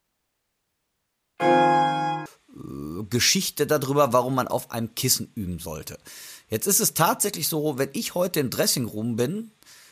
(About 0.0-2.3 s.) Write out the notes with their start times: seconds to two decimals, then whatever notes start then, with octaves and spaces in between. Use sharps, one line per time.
1.40 D#3 F3 C4 F4 G#5